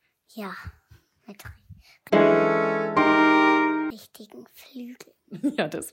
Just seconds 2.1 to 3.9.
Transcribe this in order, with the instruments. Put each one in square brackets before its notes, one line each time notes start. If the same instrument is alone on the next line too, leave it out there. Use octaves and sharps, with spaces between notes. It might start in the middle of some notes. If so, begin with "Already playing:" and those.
[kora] E3 G#3 D4 [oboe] C#4 [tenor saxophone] A4
[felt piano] D#4 C6 [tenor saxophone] G4 [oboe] A#4